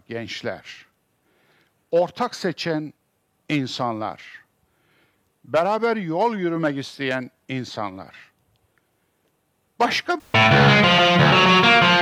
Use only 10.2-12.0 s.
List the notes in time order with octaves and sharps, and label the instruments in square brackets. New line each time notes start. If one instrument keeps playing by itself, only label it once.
[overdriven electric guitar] A2
C#2
G#3
F3
F3
D2
F#3
F#3
A#3
F3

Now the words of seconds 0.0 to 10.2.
gençler. Ortak seçen insanlar. Beraber yol yürümek isteyen insanlar. Başka